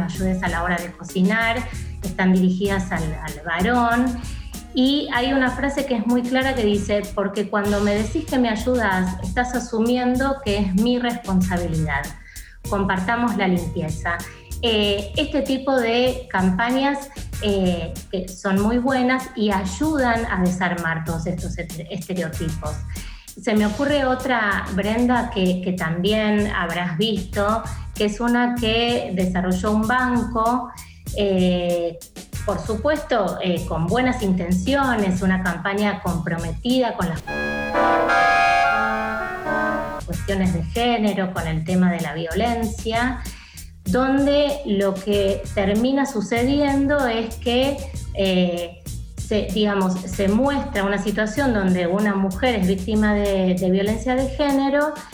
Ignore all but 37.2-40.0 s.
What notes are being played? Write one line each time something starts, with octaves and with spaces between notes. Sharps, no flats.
D2 G#5
A#3 C4 D4 E4 B4 D5
C#5 F5 G5 G#5 D#6 F6
A3
F#4
D3 A3 D#4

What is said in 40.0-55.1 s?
cuestiones de género, con el tema de la violencia, donde lo que termina sucediendo es que eh, se, digamos, se muestra una situación donde una mujer es víctima de, violencia de género